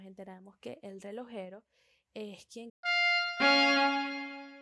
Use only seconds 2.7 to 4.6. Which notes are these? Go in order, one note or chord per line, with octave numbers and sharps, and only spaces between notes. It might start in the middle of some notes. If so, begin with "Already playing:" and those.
F5
C#4 F5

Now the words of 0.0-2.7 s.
enteramos que el relojero es quien